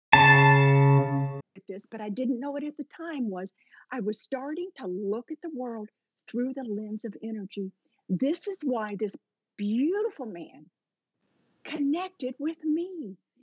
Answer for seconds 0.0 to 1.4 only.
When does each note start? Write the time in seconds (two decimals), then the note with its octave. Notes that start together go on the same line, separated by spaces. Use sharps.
0.13 C#3 A5